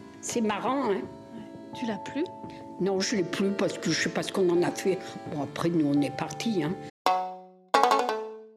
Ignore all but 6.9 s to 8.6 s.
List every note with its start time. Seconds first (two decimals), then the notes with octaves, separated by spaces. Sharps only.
7.06 F#3
7.74 A3 C#4
7.83 B3
7.91 A3 C#4
7.99 B3
8.09 A3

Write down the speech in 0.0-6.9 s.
C'est marrant, hein Tu l'as plus Non, je l'ai plus parce que je sais pas ce qu'on en a fait. Bon, après, nous, on est partis. Hein.